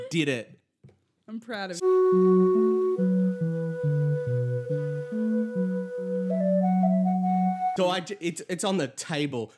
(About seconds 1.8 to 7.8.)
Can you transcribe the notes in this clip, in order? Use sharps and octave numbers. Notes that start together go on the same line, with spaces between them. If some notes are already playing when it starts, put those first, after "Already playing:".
Already playing: F#4
F#3
A3
F#3 B4
E3
D3
B2
D3 B4
A3
F#3
F#3
E5
D5
F#5
E5
F#5
F#5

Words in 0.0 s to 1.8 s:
did it. I'm proud of you.